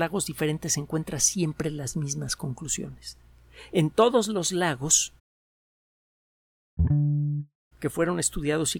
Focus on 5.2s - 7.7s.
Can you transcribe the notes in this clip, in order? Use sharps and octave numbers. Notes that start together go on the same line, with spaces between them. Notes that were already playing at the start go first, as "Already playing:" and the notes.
E2
B2
D3